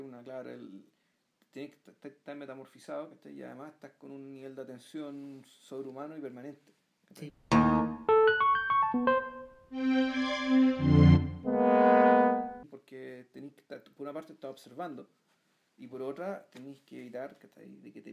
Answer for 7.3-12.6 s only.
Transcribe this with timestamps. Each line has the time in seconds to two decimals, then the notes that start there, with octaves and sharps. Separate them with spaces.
7.51 D#2
8.09 A4
8.27 F#6
8.40 C#6
8.55 G6
8.70 C#6
8.83 A5
8.94 B3
9.07 C5
9.70 C4 G5
10.06 D5 C6 D6 G#6
10.38 C4
10.76 F2 D3 C6
11.46 G#3 A#3 B3